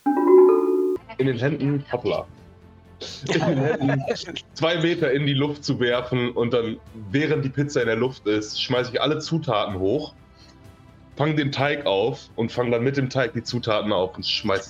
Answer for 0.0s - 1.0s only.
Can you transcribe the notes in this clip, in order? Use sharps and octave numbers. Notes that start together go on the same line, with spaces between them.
D4
F4
F#4
D#4
A4